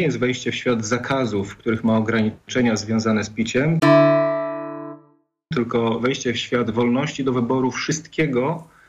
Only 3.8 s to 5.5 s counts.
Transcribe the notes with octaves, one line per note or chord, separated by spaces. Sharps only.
D3 E4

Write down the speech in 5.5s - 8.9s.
tylko wejście w świat wolności do wyboru wszystkiego,